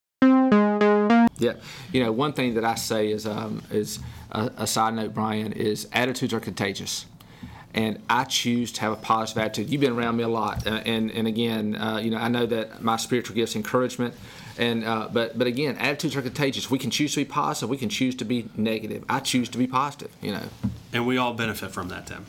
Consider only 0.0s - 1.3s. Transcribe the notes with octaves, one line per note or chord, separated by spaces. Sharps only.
C4
G#3
G#3
A#3